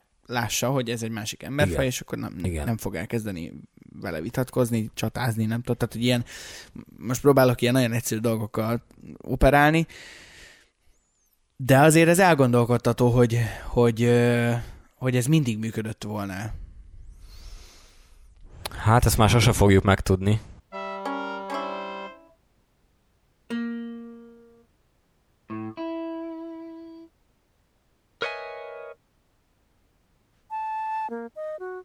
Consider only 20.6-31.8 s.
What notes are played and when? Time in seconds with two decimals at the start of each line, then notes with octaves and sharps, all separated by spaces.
20.72 G3 E5
21.05 C#4 A#4
21.50 C#4 D4 E4 C5
23.50 A#3
25.50 A2
25.77 E4
28.22 A#4 B4 C#5 D#5 E5 G#5
30.51 A5
31.10 A#3
31.36 D#5
31.59 F#4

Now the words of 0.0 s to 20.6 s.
lássa, hogy ez egy másik emberfaj, és akkor nem, Igen. nem fog elkezdeni vele vitatkozni, csatázni, nem tudom. Tehát, hogy ilyen, most próbálok ilyen nagyon egyszerű dolgokkal operálni, de azért ez elgondolkodtató, hogy, hogy, hogy ez mindig működött volna. Hát ezt már sose fogjuk megtudni.